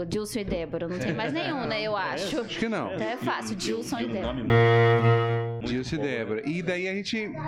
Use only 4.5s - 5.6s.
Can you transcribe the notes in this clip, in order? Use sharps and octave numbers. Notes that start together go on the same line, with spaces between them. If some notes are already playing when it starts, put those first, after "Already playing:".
Already playing: A#2
A#2